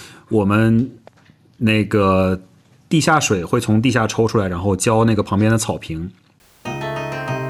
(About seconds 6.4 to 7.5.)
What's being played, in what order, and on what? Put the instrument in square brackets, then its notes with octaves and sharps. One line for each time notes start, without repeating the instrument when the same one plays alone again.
[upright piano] C#2 C#3 [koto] D#4
[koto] A3
D#4
C4
[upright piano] C3 [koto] D#4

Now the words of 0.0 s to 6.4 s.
我们那个地下水会从地下抽出来，然后浇那个旁边的草坪，